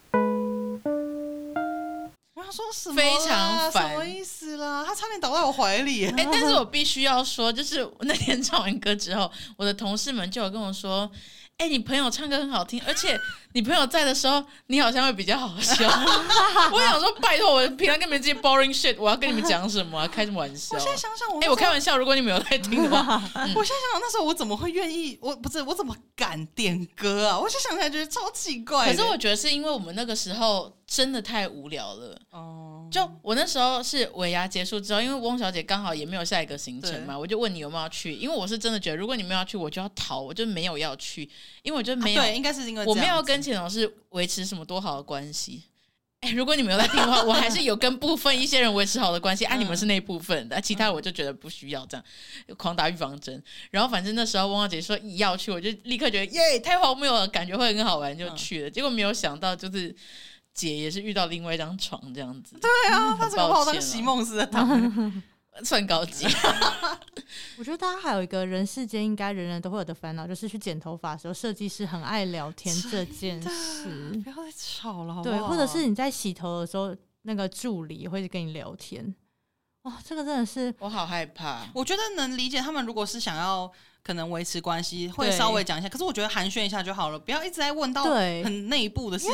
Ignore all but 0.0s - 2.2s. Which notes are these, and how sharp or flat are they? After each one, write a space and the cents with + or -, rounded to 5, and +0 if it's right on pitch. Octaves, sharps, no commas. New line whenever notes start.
G#3 +35 B4 +0
D4 +10 D5 +0
D#4 +0 F5 +0